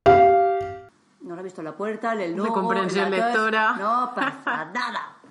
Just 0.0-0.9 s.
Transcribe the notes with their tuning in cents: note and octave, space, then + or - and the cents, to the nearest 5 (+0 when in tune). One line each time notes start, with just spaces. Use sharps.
G4 -15 F5 -5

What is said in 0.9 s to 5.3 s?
no lo he visto en la puerta, el no, comprensión lectora. No pasa nada.